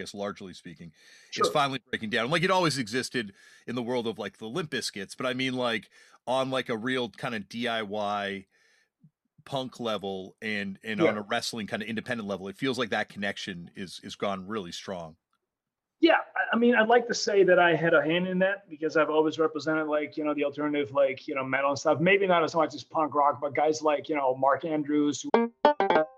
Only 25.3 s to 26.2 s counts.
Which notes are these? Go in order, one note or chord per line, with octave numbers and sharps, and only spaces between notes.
A#3
D4
G3
F3
D#3